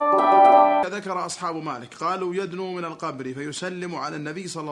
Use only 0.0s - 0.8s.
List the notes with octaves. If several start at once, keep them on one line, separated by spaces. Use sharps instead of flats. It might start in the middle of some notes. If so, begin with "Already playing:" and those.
Already playing: D4 D5
G3
E5 G5
G3
E5 G5
D4